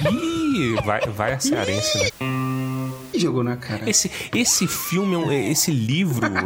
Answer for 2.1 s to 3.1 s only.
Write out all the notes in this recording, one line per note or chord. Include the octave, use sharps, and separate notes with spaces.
C3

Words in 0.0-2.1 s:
Ih, vai, vai a cearense, né?